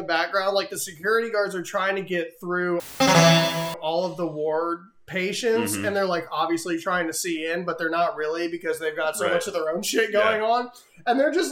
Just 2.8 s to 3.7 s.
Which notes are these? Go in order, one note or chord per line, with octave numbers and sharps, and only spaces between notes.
C4
F#3
E3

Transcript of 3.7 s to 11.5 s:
all of the ward patients, Mhm. and they're, like, obviously trying to see in, but they're not really because they've got so Right. much of their own shit going on. And they're just,